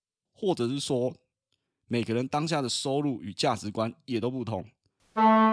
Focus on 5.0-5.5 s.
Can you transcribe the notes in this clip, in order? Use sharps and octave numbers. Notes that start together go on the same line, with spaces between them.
A3